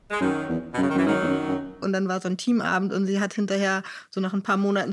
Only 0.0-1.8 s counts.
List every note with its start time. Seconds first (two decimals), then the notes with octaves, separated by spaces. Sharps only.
0.11 G#3
0.20 F#2 D#3 F#3
0.49 E2
0.73 B2
0.78 F#2 C#3
0.90 D#3
0.95 F#2 E3
1.05 G#2 D#3 F#3
1.23 E2
1.27 F#2
1.49 F#2